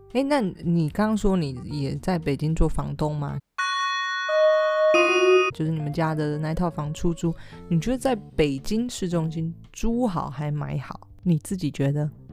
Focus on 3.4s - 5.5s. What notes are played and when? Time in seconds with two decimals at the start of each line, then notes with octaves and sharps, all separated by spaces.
3.58 C#6 F#6 A#6
4.28 D#5
4.94 F4 D#6 D#7
5.09 F#4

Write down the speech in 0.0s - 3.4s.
哎，那你刚刚说你也在北京做房东嘛？